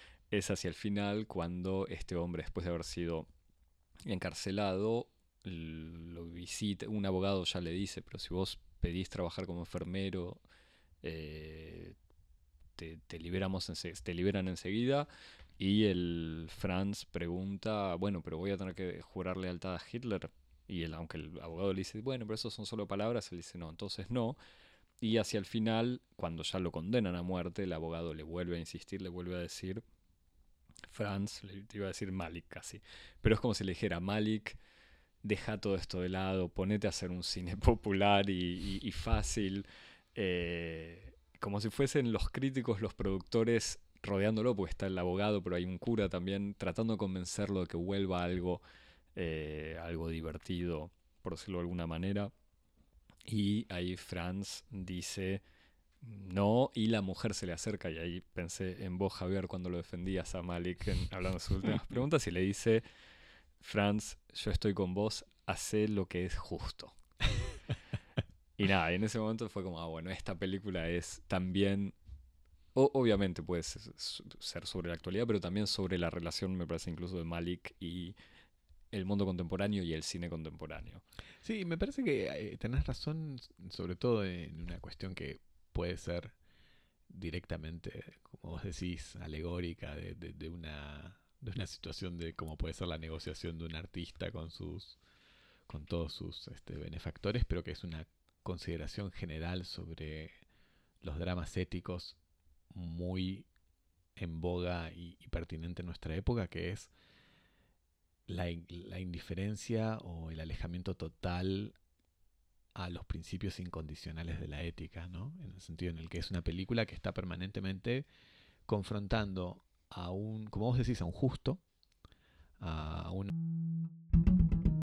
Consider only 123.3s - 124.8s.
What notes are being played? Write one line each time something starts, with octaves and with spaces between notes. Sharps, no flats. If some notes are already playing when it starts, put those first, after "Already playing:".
Already playing: E3
E3
F#3
E3
E3
D#3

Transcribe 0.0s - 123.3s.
es hacia el final cuando este hombre, después de haber sido encarcelado, lo visita, un abogado ya le dice, pero si vos pedís trabajar como enfermero, eh, te, liberamos te liberan enseguida. Y el Franz pregunta, bueno, pero voy a tener que jurar lealtad a Hitler. Y él, aunque el abogado le dice, bueno, pero eso son solo palabras, él dice, no, entonces no. Y hacia el final, cuando ya lo condenan a muerte, el abogado le vuelve a insistir, le vuelve a decir, Franz, le iba a decir Malik casi, pero es como si le dijera, Malik, deja todo esto de lado, ponete a hacer un cine popular y, fácil, eh, como si fuesen los críticos, los productores rodeándolo, porque está el abogado, pero hay un cura también, tratando de convencerlo de que vuelva algo eh, algo divertido, por decirlo de alguna manera. Y ahí Franz dice no, y la mujer se le acerca, y ahí pensé en vos, Javier, cuando lo defendías a Malik hablando de sus últimas preguntas, y le dice, Franz, yo estoy con vos, hace lo que es justo. y nada, en ese momento fue como, ah, bueno, esta película es también obviamente puede ser sobre la actualidad, pero también sobre la relación, me parece, incluso de Malik y el mundo contemporáneo y el cine contemporáneo. Sí, me parece que eh, tenés razón, sobre todo en una cuestión que puede ser directamente, como vos decís, alegórica de, de, una, de una situación de cómo puede ser la negociación de un artista con sus con todos sus este, benefactores, pero que es una consideración general sobre los dramas éticos muy en boga y pertinente en nuestra época, que es la, indiferencia o el alejamiento total a los principios incondicionales de la ética, ¿no? En el sentido en el que es una película que está permanentemente confrontando a un, como vos decís, a un justo, a un